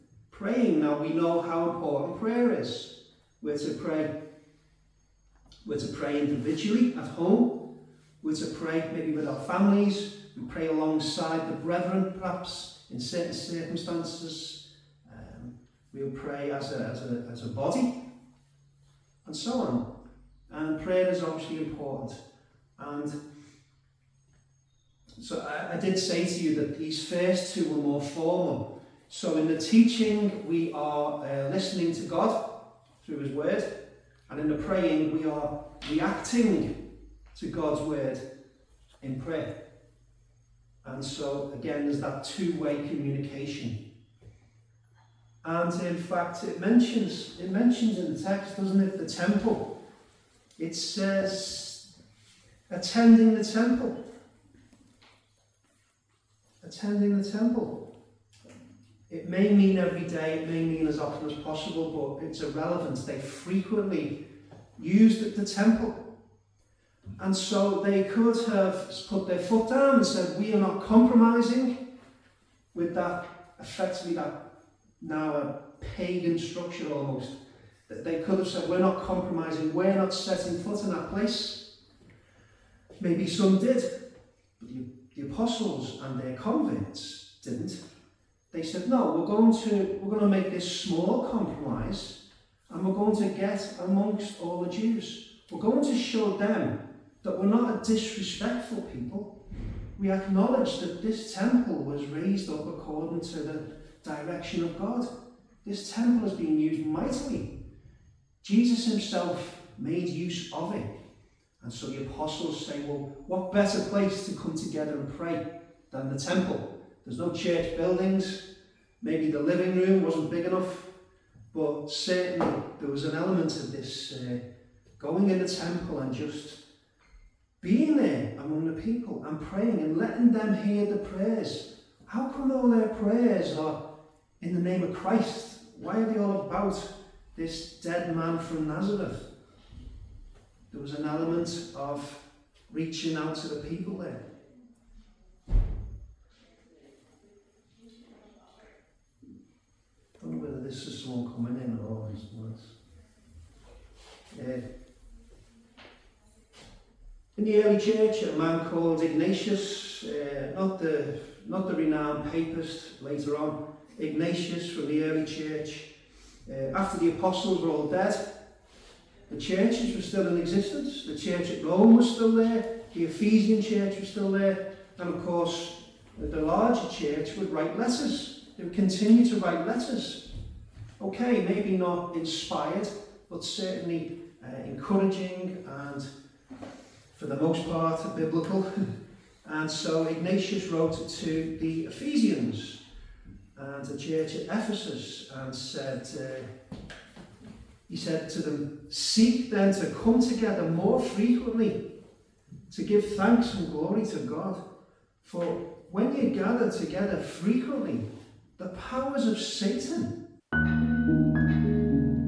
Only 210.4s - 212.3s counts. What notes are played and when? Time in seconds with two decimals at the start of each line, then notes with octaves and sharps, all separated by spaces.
210.52 D#2 F#6
210.81 B3
211.08 D#3
211.35 D#2 G#6
211.64 G#3
211.91 C#3